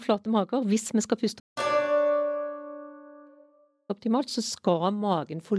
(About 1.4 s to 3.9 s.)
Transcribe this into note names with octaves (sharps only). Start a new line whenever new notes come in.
D4 C#5 D5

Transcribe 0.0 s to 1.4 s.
flate mager. Hvis vi skal puste